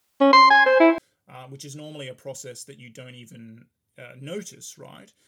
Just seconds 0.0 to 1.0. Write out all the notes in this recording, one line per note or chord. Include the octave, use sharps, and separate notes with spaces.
C#4
C6
G#5
C5
E4